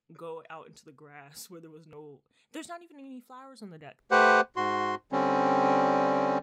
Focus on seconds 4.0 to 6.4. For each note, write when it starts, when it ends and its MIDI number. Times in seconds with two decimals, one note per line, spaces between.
4.11 4.41 57
4.11 4.41 67
4.11 4.41 71
4.11 4.41 72
4.11 4.41 78
4.56 4.95 44
4.56 4.95 66
4.56 4.95 84
5.12 6.38 50
5.12 6.38 55
5.12 6.38 60
5.12 6.38 61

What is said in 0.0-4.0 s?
go out into the grass where there was no. There's not even any flowers on the deck.